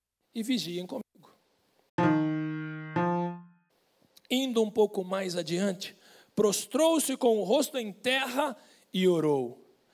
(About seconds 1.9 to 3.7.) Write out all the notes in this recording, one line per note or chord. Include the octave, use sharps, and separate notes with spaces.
F3
D#3
F3